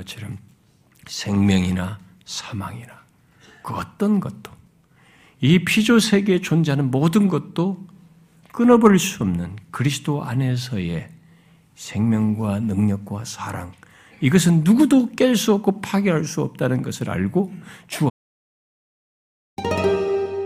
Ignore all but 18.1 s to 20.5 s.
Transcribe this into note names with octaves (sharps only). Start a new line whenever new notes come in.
G5
A#4
D#5
E5
G4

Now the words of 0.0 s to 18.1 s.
것처럼 생명이나 사망이나 그 어떤 것도 이 피조 세계에 존재하는 모든 것도 끊어버릴 수 없는 그리스도 안에서의 생명과 능력과 사랑 이것은 누구도 깰수 없고 파괴할 수 없다는 것을 알고 주